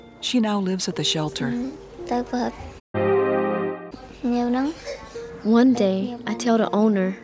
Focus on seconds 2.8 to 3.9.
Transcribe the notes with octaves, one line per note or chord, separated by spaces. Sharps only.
G#2 F3 C4 G4 D#5